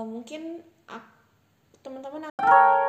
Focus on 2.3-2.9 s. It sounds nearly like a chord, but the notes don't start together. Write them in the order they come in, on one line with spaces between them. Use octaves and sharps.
G5 A4 A#4 C#5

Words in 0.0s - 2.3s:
mungkin teman-teman